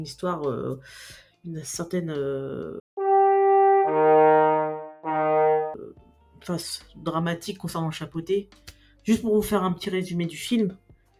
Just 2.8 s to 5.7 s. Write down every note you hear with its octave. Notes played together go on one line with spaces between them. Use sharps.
G4
D#3
D#3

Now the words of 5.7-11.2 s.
face dramatique concernant le chapeauté. Juste pour vous faire un petit résumé du film.